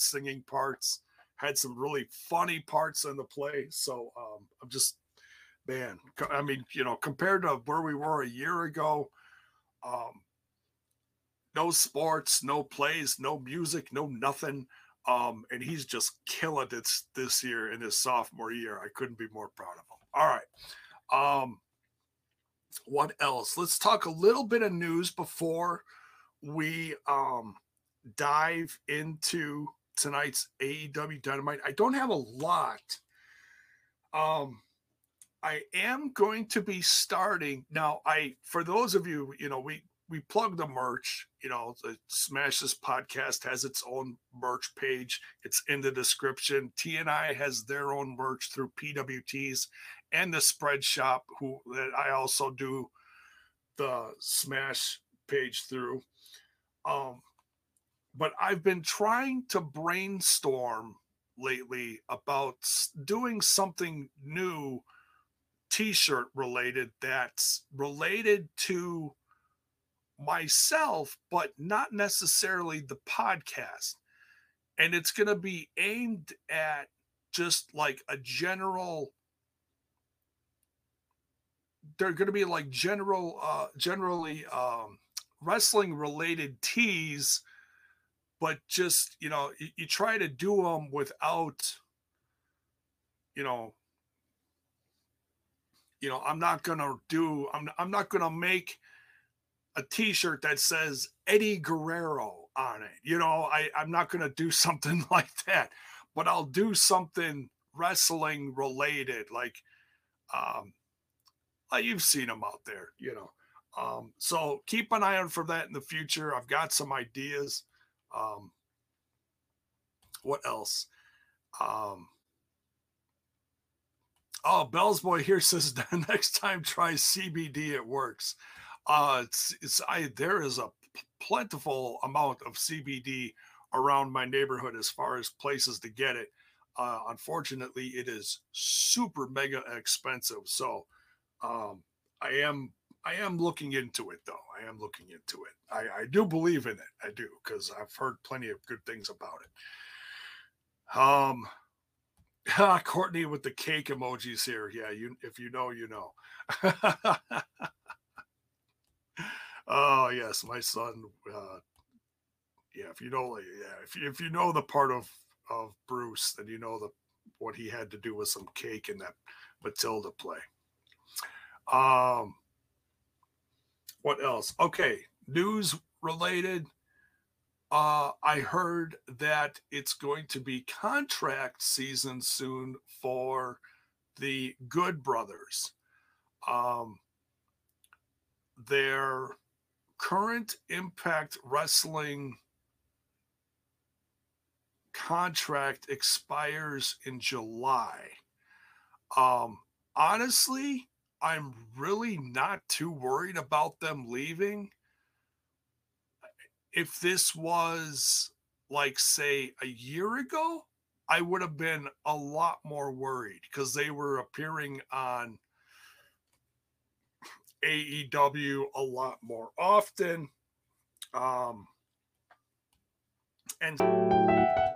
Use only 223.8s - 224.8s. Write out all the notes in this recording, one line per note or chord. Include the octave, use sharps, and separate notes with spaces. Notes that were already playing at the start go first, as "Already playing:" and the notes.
Already playing: A2 F#3 A3 E4 G4
G5
E5
F#5
F#5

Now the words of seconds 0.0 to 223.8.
singing parts, had some really funny parts in the play. So um, I'm just, man, I mean, you know, compared to where we were a year ago, um, no sports, no plays, no music, no nothing. Um, and he's just killing it this year in his sophomore year. I couldn't be more proud of him. All right. Um, what else? Let's talk a little bit of news before we um, dive into tonight's AEW Dynamite. I don't have a lot. Um, I am going to be starting now. I for those of you, you know, we we plug the merch. You know, the Smash This podcast has its own merch page. It's in the description. TNI has their own merch through PWTs and the Spread Shop, who that I also do the Smash page through. Um, but I've been trying to brainstorm lately about doing something new t-shirt related that's related to myself, but not necessarily the podcast. And it's going to be aimed at just like a general they're going to be like general uh generally um wrestling related tees but just you know you, you try to do them without you know you know i'm not to do i'm i'm not to make a t-shirt that says Eddie Guerrero on it. You know, I, I'm not to do something like that, but I'll do something wrestling related. Like, um, you've seen them out there, you know. Um, so keep an eye out for that in the future. I've got some ideas. Um, what else? Um, oh, Bell's boy here says the next time try CBD. It works. Uh, it's, it's I there is a plentiful amount of CBD around my neighborhood as far as places to get it. Uh, unfortunately, it is super mega expensive. So um, I am I am looking into it though. I am looking into it. I, I do believe in it. I do because I've heard plenty of good things about it. Um, Courtney with the cake emojis here. Yeah, you if you know, you know. Oh yes, my son. Uh, yeah, if you know, yeah, if if you know the part of of Bruce, then you know the what he had to do with some cake in that Matilda play. Um, what else? Okay, news related. uh, I heard that it's going to be contract season soon for the Good Brothers. Um, their current Impact Wrestling contract expires in July. Um, honestly, I'm really not too worried about them leaving. If this was like, say, a year ago, I would have been a lot more worried because they were appearing on AEW a lot more often. Um, and